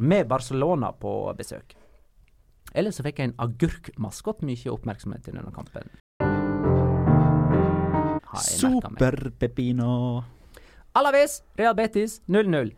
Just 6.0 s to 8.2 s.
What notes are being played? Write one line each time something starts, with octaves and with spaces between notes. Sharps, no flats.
G#1 G2 D3 G3 D4
F1 F2 C3
F1 D#2 D#3
F2 D#3 G3
D3 D#4